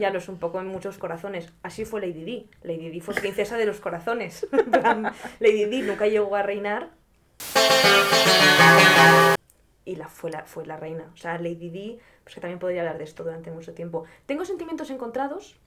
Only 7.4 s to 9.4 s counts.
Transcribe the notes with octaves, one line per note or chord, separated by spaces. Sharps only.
A3 C4
A3 C4
G3 B3
A3 C4
F#3 A3
D3 F#3
C3 E3
D3 F#3
C3 E3